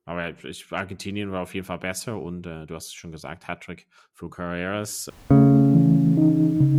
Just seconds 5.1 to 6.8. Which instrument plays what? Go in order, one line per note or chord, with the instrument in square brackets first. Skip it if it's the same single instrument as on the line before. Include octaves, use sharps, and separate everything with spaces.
[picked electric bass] C#3 [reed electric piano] A3
[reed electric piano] E3
D#4
C#3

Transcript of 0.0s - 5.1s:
Aber ich, Argentinien war auf jeden Fall besser und äh, du hast es schon gesagt, Hattrick für Carreras.